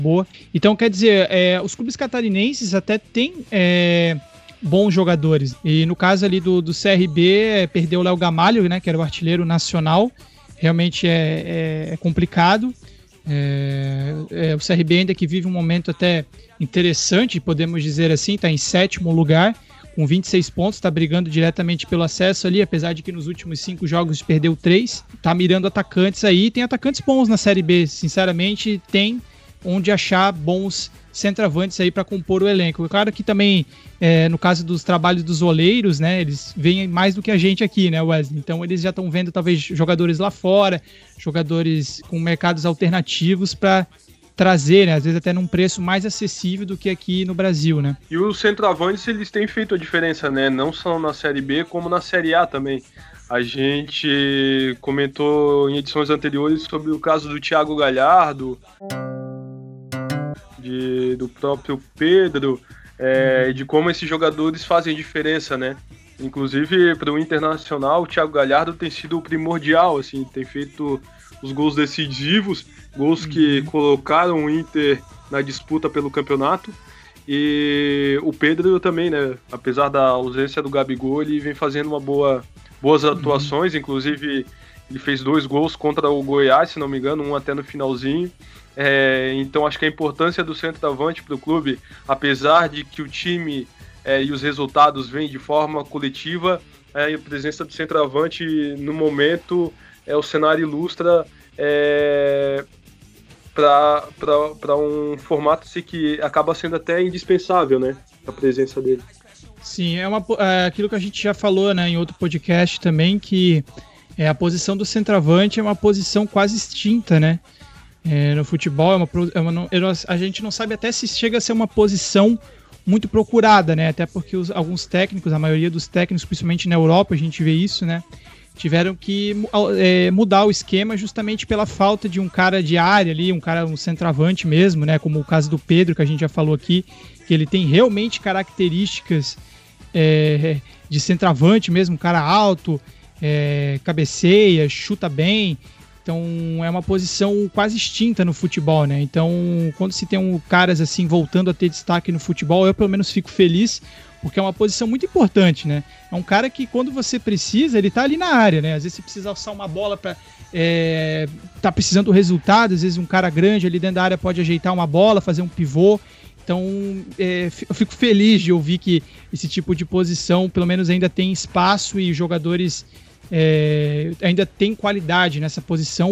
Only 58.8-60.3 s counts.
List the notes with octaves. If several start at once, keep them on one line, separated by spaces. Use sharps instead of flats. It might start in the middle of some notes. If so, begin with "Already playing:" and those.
Already playing: G3
C3
C3
D3